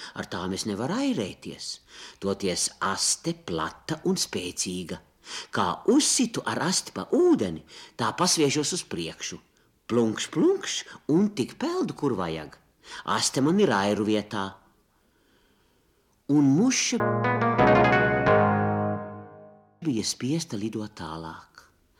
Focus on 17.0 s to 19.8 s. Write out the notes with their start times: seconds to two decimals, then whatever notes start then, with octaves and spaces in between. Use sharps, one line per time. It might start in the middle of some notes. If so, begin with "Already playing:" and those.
Already playing: A#2 G#3
17.24 B3
17.41 A#3
17.58 C#2 B2 F#3 B3
17.67 D#4
17.75 F4
17.84 G#4
17.92 F#4
18.26 G#2 D#3 G#3